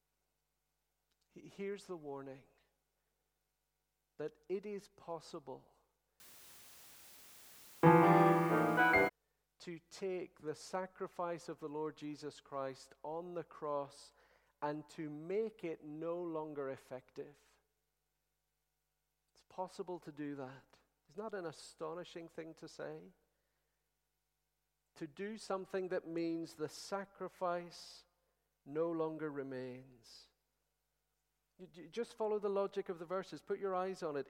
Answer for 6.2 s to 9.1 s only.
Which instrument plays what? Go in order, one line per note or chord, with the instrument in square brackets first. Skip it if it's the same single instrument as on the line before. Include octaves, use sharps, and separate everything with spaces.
[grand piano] E3 F3
[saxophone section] G3 D4 F4
A2 A#3 D#4
E4 B4 F#5
[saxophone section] G2 C3 E4 [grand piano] C7